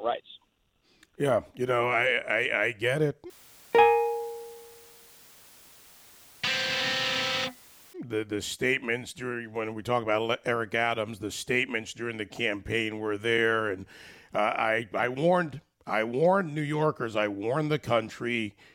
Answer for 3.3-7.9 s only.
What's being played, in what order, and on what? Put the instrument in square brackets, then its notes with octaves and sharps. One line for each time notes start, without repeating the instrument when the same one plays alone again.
[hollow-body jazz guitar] A#4 G#5
[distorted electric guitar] B3 C4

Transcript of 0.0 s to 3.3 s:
rights. Yeah, you know, I, I, I, get it.